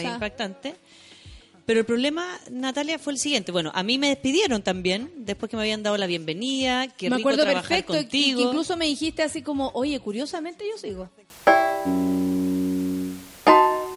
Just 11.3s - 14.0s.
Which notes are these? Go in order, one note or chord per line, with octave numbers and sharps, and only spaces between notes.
E4 G4 D5 G5
F#2
D#4 F#4 F#5 A5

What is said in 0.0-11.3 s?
impactantes. Pero el problema, Natalia, fue el siguiente. Bueno, a mí me despidieron también, después que me habían dado la bienvenida, que me rico acuerdo trabajar perfecto. y- contigo. que incluso me dijiste así como, oye, curiosamente yo sigo.